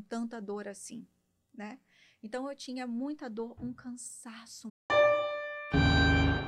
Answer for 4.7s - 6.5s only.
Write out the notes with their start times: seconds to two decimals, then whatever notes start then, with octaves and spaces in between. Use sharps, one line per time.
4.90 D5
5.74 G#1 D#2 C#3 G5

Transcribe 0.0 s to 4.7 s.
tanta dor assim, né? Então eu tinha muita dor, um cansaço